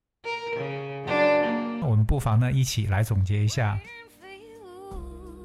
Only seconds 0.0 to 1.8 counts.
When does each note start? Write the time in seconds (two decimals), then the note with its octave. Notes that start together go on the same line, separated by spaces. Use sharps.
0.25 A#4
0.56 C#3
1.04 F#2 D4
1.44 A#3